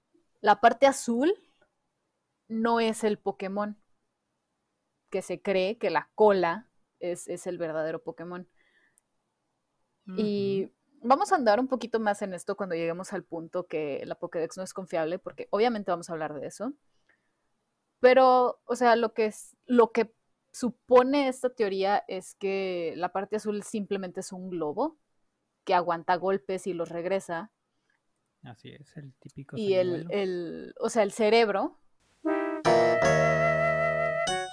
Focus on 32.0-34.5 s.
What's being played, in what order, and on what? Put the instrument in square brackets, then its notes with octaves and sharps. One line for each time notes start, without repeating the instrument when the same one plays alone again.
[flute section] D#4 E4 G4
[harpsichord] A#2 E3 G5 [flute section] D#5 E5
[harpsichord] D#2 C#5
[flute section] F#4 C#5 [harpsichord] F#5